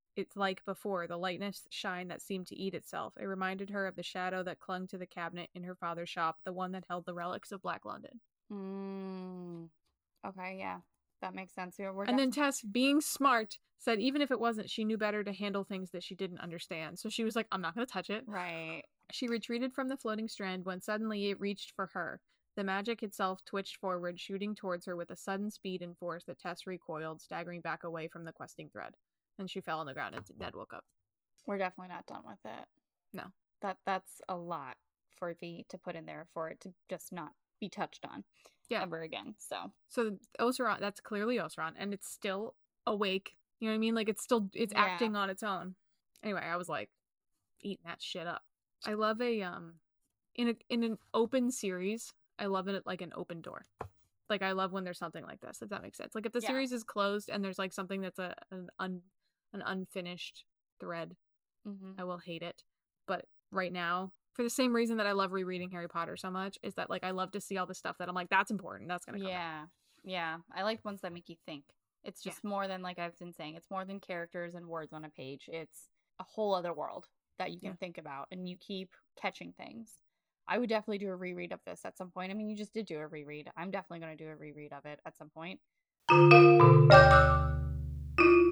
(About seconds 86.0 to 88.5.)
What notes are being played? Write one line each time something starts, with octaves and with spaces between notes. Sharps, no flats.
D3 F4 A#5
F4 A#4 F5
B2 D3
D2 C#5 G5 D6 G6
D6 E6 F#6
E4 F4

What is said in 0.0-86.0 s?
it like before, the lightness shine that seemed to eat itself. It reminded her of the shadow that clung to the cabinet in her father's shop, the one that held the relics of Black London. Mm. Okay, yeah. That makes sense. We're, we're And then Tes, being smart, said even if it wasn't, she knew better to handle things that she didn't understand. So she was like, I'm not going to touch it. right. She retreated from the floating strand when suddenly it reached for her. The magic itself twitched forward, shooting towards her with a sudden speed and force that Tes recoiled, staggering back away from the questing thread. And she fell on the ground and Ned woke up. We're definitely not done with it. No. That that's a lot for V to put in there for it to just not be touched on Yeah. ever again. So So Osaron, that's clearly Osaron, and it's still awake. You know what I mean? Like it's still it's Yeah. acting on its own. Anyway, I was like eating that shit up. I love a um in a in an open series. I love it like an open door. Like I love when there's something like this. If that makes sense. Like if the Yeah. series is closed and there's like something that's a an un an unfinished thread, mhm. I will hate it. But right now, for the same reason that I love rereading Harry Potter so much, is that like I love to see all the stuff that I'm like that's important. That's gonna come. out." yeah, yeah. I like ones that make you think. It's Yeah. just more than like I've been saying. It's more than characters and words on a page. It's a whole other world that you can Yeah. think about, and you keep catching things. I would definitely do a reread of this at some point. I mean, you just did do a reread. I'm definitely going to do a reread of it at some point.